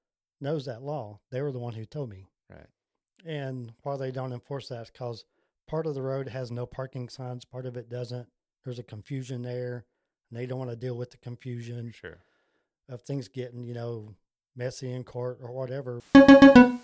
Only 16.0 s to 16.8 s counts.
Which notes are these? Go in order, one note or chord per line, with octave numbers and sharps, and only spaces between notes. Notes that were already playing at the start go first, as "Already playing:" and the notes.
C#4
C#4
C#4
B3